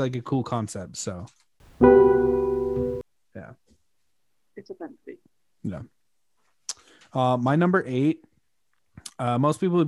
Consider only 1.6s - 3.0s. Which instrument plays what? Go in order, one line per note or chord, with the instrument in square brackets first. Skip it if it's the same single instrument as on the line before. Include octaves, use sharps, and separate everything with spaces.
[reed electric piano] C#2 B3 F#4 G4 B4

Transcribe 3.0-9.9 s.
yeah. It's a fun movie. Uh, my number eight, uh, most people would